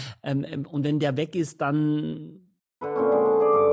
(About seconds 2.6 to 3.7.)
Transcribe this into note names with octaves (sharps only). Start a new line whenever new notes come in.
D3 A4 B4
A#2 C4 C#4
D3 G#3
A5
G#4 D5
G2 A4 D6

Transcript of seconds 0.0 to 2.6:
ähm, ähm und wenn der weg ist, dann